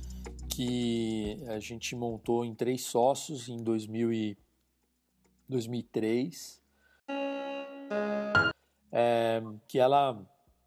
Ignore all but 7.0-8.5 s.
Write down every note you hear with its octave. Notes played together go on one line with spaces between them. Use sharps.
C#4
G#3
E3 F6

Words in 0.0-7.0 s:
que a gente montou em três sócios em 2000 e 2003,